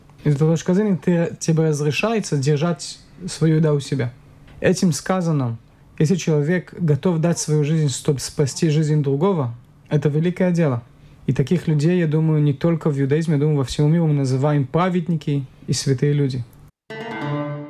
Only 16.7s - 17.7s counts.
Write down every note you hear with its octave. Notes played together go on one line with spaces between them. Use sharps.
A3
A#3
A2
D3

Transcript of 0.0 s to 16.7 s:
Из этой точки зрения ты, тебе разрешается держать свою еду у себя. Этим сказано, если человек готов дать свою жизнь, чтобы спасти жизнь другого, это великое дело. И таких людей, я думаю, не только в иудаизме, я думаю, во всем мире мы называем праведники и святые люди,